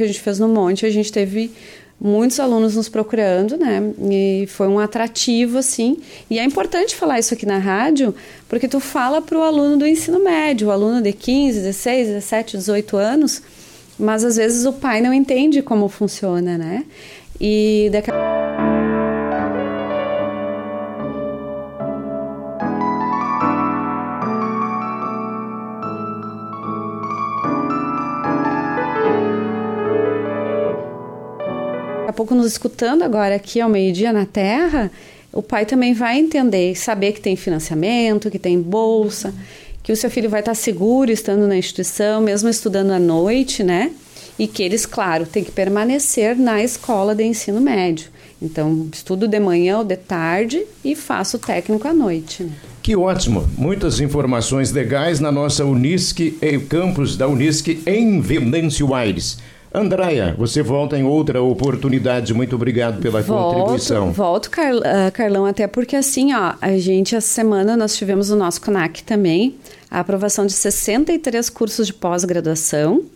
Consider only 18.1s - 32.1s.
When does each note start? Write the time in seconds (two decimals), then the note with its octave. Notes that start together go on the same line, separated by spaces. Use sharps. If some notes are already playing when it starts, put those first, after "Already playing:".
Already playing: D2 D3 A3 E4 D5 E5
18.58 D2 D3 A3 E4
19.32 F#5
19.38 G#2 G#3 D4 E5
19.55 B4
19.59 C#5
19.79 C#5
19.90 D5
19.99 C#5
20.19 G#2 G#3 D4 C#5
20.99 D2 C#3 G#3 D5
21.80 D2 C#3 G#3 E5
22.60 G#2 E3 G#3 B3 D4 G#5
22.81 B5
23.01 A5
23.13 C#6
23.21 D6
23.41 G#2 E3 G#3 B3 D4 E6
24.22 B2 F#3 A3 D6
24.42 C#6
24.62 D6
24.82 E6
25.02 B2 F#3 A3 D6
25.82 A2 E3 G#3 E6
26.23 E6
26.53 C#6
26.63 A2 E3 G#3 D6
27.03 C#6
27.10 D6
27.18 C#6
27.38 C#6
27.43 F#2 C#3 E3 B3 D4 D6
27.70 E6
27.98 D6
28.24 F#2 C#3 E3 B3 D4 G#5
28.45 A5
28.51 G#5
28.77 B4
28.96 A4
29.04 A2 F#3 A3 D4 G#4
29.79 G#4
29.85 A2 F#3 A3 D4 A4
30.05 B4
30.25 D5
30.36 D5
30.46 C#5
30.66 E2 B2 F#3 B4
31.40 D5
31.46 E2 B2 F#3 C#5
31.73 B4
31.89 G#4